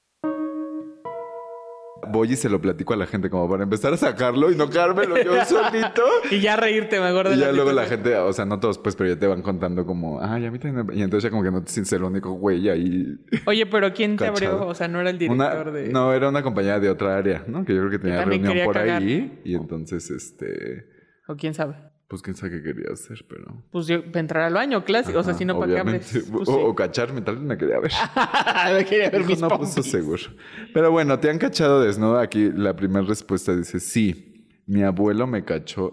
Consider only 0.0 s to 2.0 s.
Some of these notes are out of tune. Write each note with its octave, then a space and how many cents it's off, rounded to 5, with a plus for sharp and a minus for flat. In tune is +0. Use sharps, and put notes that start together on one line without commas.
D#4 +0 C#5 +0
A#4 +25 E5 +25 B5 +0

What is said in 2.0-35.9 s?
voy y se lo platico a la gente como para empezar a sacarlo y no quedármelo yo solito. Y ya reírte mejor de Y ya luego la gente, o sea, no todos pues, pero ya te van contando como, ay, a mí también. me-". Y entonces ya como que no te sientes el único güey ahí. Oye, pero ¿quién te abrió? O sea, no era el Una, director de... No, era una compañía de otra área, ¿no? Que yo creo que tenía reunión por cagar. ahí. Y entonces, este, O quién sabe. Pues quién sabe qué quería hacer, pero. Pues yo, entrar al baño, clásico. o sea, si no, ¿para qué hables? obviamente. Pues, o, sí. o cacharme, tal vez me quería ver. Me quería ver mis no puso pompis. seguro. Pero bueno, ¿te han cachado desnudo? Aquí la primera respuesta dice sí. Mi abuelo me cachó